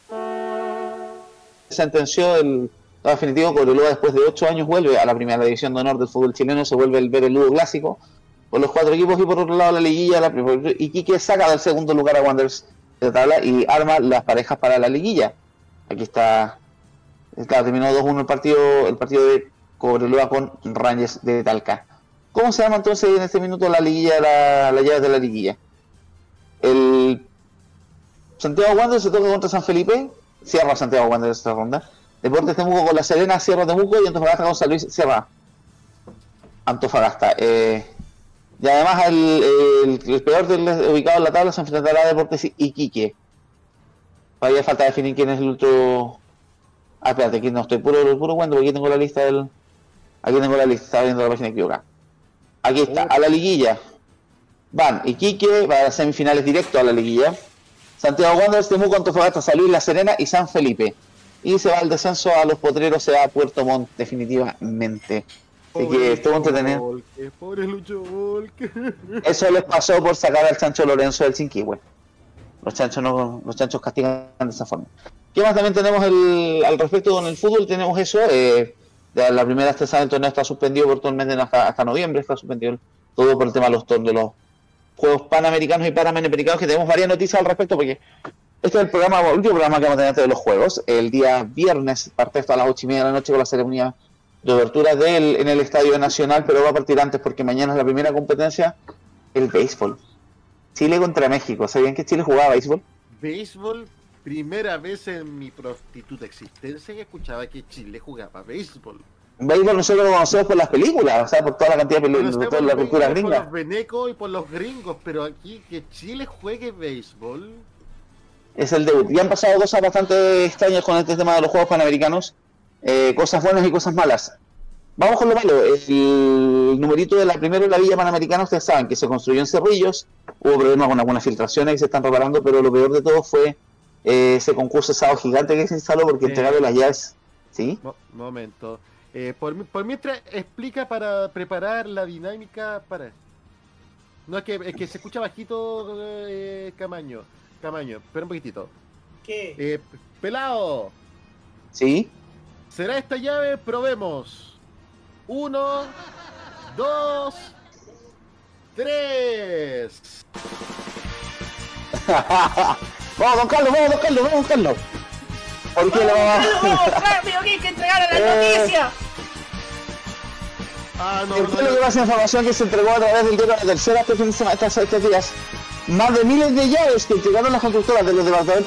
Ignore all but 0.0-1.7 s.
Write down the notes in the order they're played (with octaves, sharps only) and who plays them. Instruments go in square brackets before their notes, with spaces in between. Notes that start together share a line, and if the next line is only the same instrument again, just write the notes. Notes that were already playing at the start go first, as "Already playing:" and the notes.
[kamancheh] A3 F#4